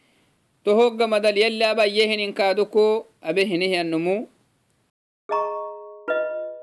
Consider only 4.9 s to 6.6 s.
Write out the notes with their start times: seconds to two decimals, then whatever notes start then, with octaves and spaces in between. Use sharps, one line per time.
5.29 G#4 D#5 A#5 C#6
6.08 F4 B4 D#5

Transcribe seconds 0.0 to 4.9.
تهوغ مدل يلي أبا يهنين كادوكو أبهني هالنمو